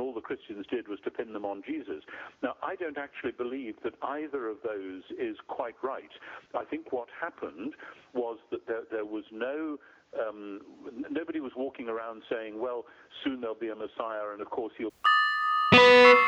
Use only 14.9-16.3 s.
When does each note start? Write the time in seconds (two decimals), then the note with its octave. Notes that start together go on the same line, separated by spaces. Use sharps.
15.04 D6 D#6 A6
15.73 B3 B4 D#6
16.04 C#6 E6 C7